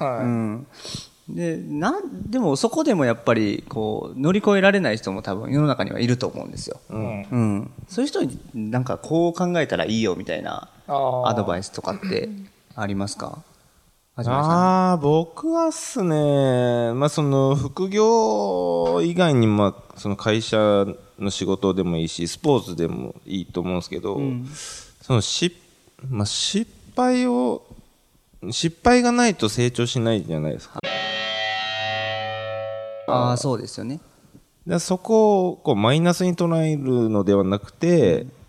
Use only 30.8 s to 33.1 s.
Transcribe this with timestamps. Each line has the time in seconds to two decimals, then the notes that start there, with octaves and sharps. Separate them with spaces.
30.84 C#5 E5